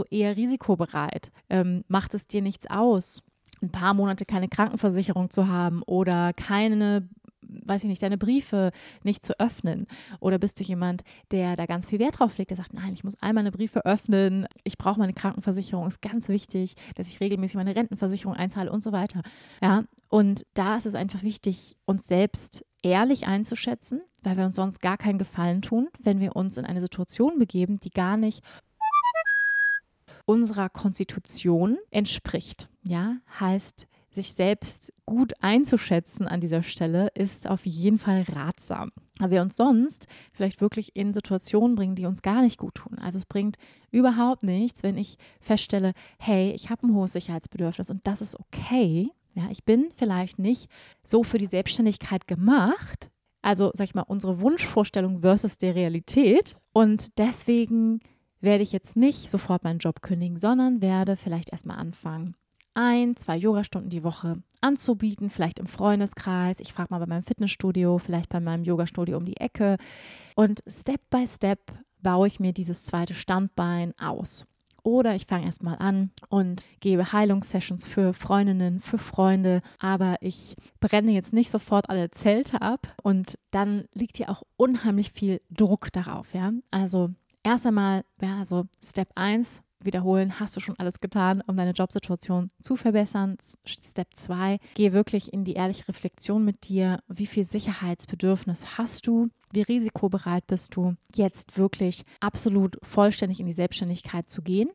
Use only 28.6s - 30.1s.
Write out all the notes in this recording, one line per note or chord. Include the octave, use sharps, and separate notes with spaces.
A5
D6
B5
E5
G#6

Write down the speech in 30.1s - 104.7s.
unserer Konstitution entspricht. Ja, heißt, sich selbst gut einzuschätzen an dieser Stelle ist auf jeden Fall ratsam. Aber wir uns sonst vielleicht wirklich in Situationen bringen, die uns gar nicht gut tun. Also es bringt überhaupt nichts, wenn ich feststelle, hey, ich habe ein hohes Sicherheitsbedürfnis und das ist okay. Ja, ich bin vielleicht nicht so für die Selbstständigkeit gemacht. Also, sag ich mal, unsere Wunschvorstellung versus der Realität. Und deswegen werde ich jetzt nicht sofort meinen Job kündigen, sondern werde vielleicht erstmal anfangen, ein, zwei Yogastunden die Woche anzubieten, vielleicht im Freundeskreis. Ich frage mal bei meinem Fitnessstudio, vielleicht bei meinem Yogastudio um die Ecke. Und Step by Step baue ich mir dieses zweite Standbein aus. Oder ich fange erstmal an und gebe Heilungssessions für Freundinnen, für Freunde, aber ich brenne jetzt nicht sofort alle Zelte ab und dann liegt hier auch unheimlich viel Druck darauf, ja. Also erst einmal, ja, also Step 1, wiederholen, hast du schon alles getan, um deine Jobsituation zu verbessern. Step 2, geh wirklich in die ehrliche Reflexion mit dir. Wie viel Sicherheitsbedürfnis hast du? Wie risikobereit bist du, jetzt wirklich absolut vollständig in die Selbstständigkeit zu gehen?